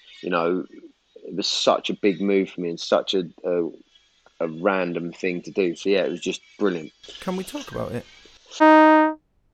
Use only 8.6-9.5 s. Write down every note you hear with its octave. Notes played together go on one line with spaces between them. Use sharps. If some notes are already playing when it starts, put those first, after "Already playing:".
Already playing: D#4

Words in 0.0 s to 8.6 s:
you know it was such a big move for me and such a, a, a random thing to do. So yeah, it was just brilliant. Can we talk about it?